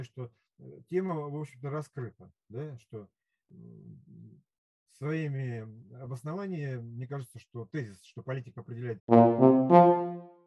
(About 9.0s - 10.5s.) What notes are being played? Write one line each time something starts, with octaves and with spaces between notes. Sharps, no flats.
A#2
C3
F3